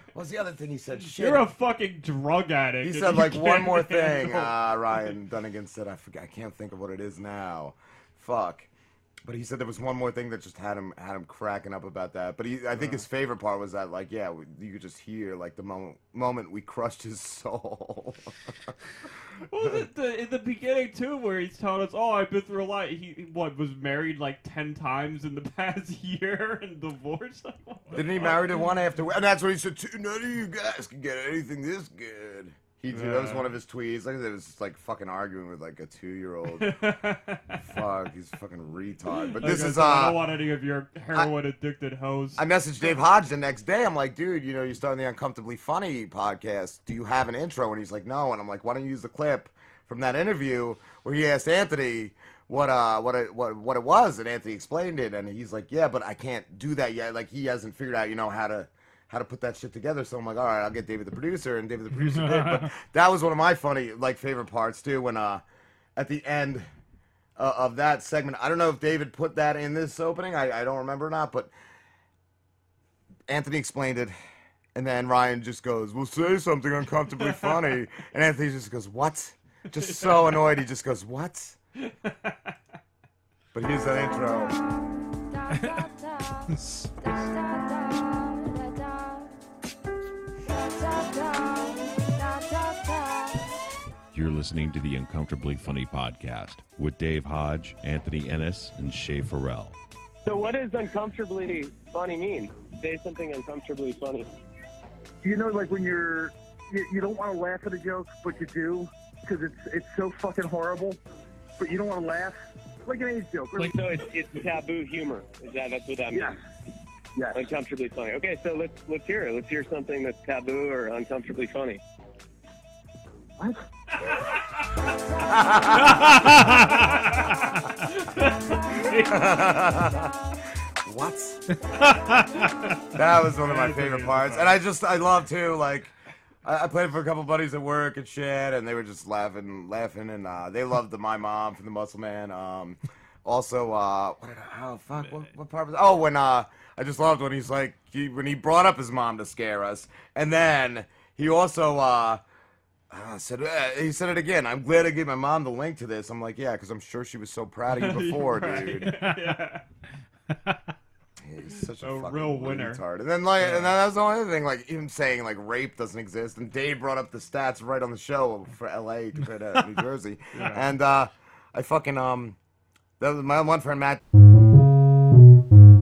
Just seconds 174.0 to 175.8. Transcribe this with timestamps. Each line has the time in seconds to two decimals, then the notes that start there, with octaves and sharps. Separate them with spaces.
174.13 G#2
174.34 A2
174.53 C#3
175.12 B2
175.51 G#2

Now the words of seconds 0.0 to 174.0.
what's the other thing he said? Shit. You're a fucking drug addict. He said like one more thing. Uh, Ryan Dunnigan said, "I forget. I can't think of what it is now. Fuck." But he said there was one more thing that just had him had him cracking up about that. But he, I think his uh-huh. favorite part was that like yeah, we, you could just hear like the moment moment we crushed his soul. Well, the, the, in the beginning too, where he's telling us, "Oh, I've been through a lot." He what was married like ten times in the past year and divorced. Like, Didn't he marry the one after? And that's what he said. "Too- None of you guys can get anything this good. He did, that was one of his tweets. Like it was just like fucking arguing with like a two year old. Fuck, he's fucking retard. But this is said, I uh. don't want any of your heroin addicted hoes. I messaged Dave Hodge the next day. I'm like, dude, you know, you're starting the Uncomfortably Funny podcast. Do you have an intro? And he's like, no. And I'm like, why don't you use the clip from that interview where he asked Anthony what uh what it what what it was, and Anthony explained it, and he's like, yeah, but I can't do that yet. Like he hasn't figured out, you know, how to how to put that shit together. So I'm like, all right, I'll get David the producer, and David the producer did. But that was one of my funny like favorite parts too when uh at the end uh, of that segment. I don't know if David put that in this opening. I, I don't remember or not, but Anthony explained it, and then Ryan just goes, "We'll say something uncomfortably funny," and Anthony just goes, "What?" Just so annoyed, he just goes, "What?" But here's that intro. You're listening to the Uncomfortably Funny podcast with Dave Hodge, Anthony Ennis, and Shay Farrell. So what does uncomfortably funny mean? Say something uncomfortably funny. you know, like when you're, you, you don't want to laugh at a joke, but you do because it's it's so fucking horrible, but you don't want to laugh. Like an age joke. Or, so it's, it's taboo humor. Is that that's what that means? yes. Yes. Uncomfortably funny. Okay, so let's let's hear it. Let's hear something that's taboo or uncomfortably funny. What? what? that was one of my favorite parts, and I just I love too. Like I, I played for a couple buddies at work and shit, and they were just laughing, laughing, and uh, they loved the My Mom from the Muscle Man. Um, also, uh, what did I, oh fuck, what, what part was? Oh, when uh, I just loved when he's like he, when he brought up his mom to scare us, and then he also uh. Uh, said uh, he said it again. I'm glad I gave my mom the link to this. I'm like, yeah, because I'm sure she was so proud of you before, dude. yeah. He's such a, A real winner. retard. And then like, and then that's the only thing. Like him saying like rape doesn't exist. And Dave brought up the stats right on the show for L.A. compared to New Jersey. And uh, I fucking um, that was my one friend Matt.